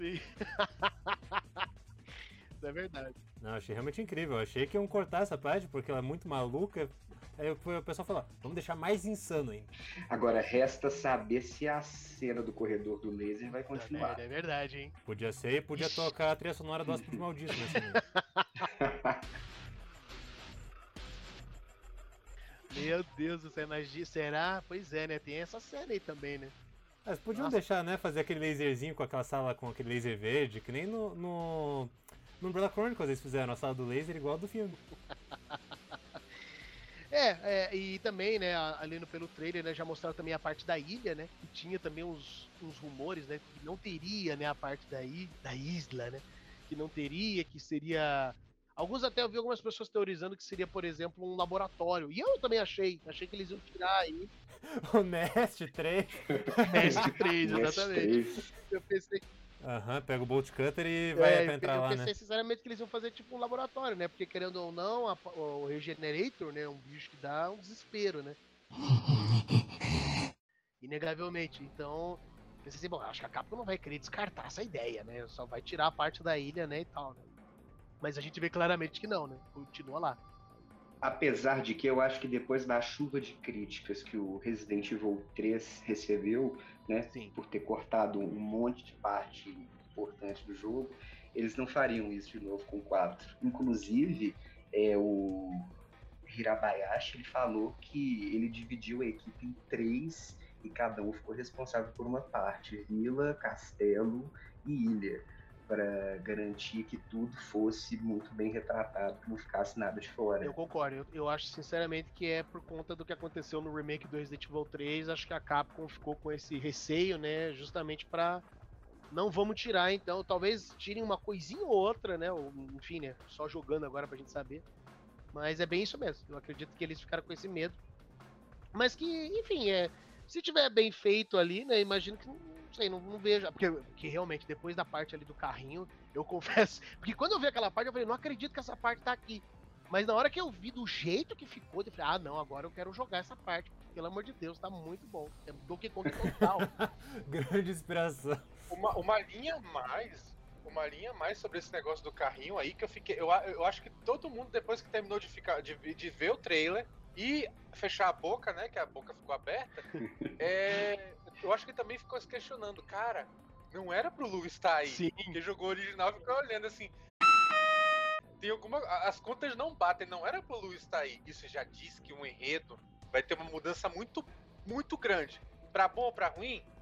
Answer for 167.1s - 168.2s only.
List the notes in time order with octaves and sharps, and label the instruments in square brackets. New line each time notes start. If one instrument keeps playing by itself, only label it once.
[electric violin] E6
D#5